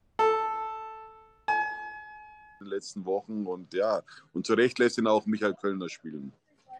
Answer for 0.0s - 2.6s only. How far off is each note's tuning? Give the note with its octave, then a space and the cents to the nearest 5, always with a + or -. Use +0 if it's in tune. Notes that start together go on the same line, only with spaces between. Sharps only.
A4 +0
G#5 +35